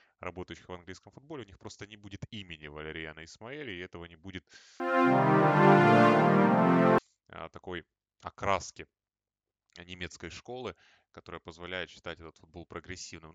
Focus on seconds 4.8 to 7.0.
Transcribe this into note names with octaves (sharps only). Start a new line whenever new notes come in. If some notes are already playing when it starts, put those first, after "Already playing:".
Already playing: C4 F4
C3 D#3 G3
D3 G3 D4 F4
A#2 F3 A3 D4 F4
D#3 G3 A#3
C3 F3 A3 C4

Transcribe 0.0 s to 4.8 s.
работающих в английском футболе. У них просто не будет имени Валериана Исмаэля, и этого не будет